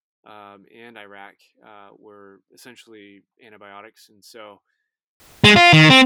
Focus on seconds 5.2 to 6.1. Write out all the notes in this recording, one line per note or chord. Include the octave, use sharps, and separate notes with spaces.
G#3
F4
D#3
C4